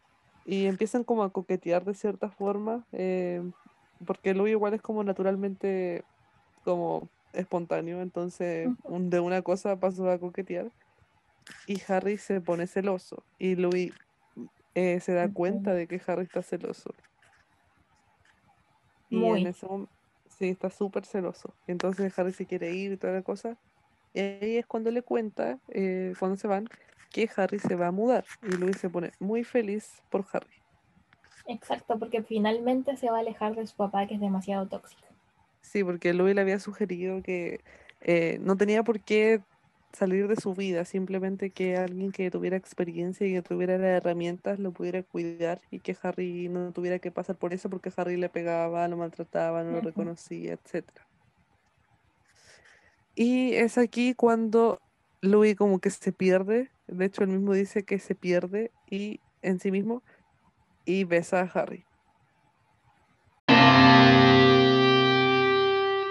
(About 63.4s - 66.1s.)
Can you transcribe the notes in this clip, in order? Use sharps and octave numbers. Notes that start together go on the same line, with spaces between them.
C3 A#3 G4 A5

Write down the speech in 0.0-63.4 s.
Y empiezan como a coquetear de cierta forma, eh, porque Louis igual es como naturalmente como espontáneo, entonces un- de una cosa pasó a coquetear y Harry se pone celoso y Louis eh, se da cuenta de que Harry está celoso y en ese momento sí está súper celoso. Entonces Harry se quiere ir y toda la cosa y ahí es cuando le cuenta, eh, cuando se van, que Harry se va a mudar y Louis se pone muy feliz por Harry. Exacto, porque finalmente se va a alejar de su papá que es demasiado tóxico. Sí, porque Louis le había sugerido que eh, no tenía por qué salir de su vida, simplemente que alguien que tuviera experiencia y que tuviera las herramientas lo pudiera cuidar y que Harry no tuviera que pasar por eso porque Harry le pegaba, lo maltrataba, no lo reconocía, etcétera. Y es aquí cuando Louis como que se pierde, de hecho él mismo dice que se pierde y en sí mismo y besa a Harry.